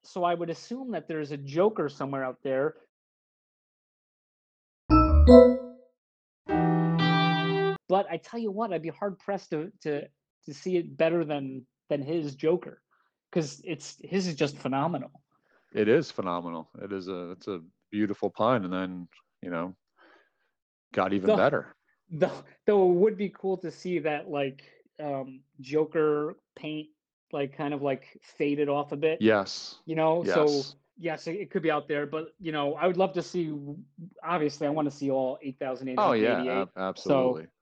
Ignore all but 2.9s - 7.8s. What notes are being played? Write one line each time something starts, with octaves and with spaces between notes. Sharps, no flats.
A#1 D#4 E6
D2
B3 B4 C5 E5
E3 D#4 F#4 G4
D3 G4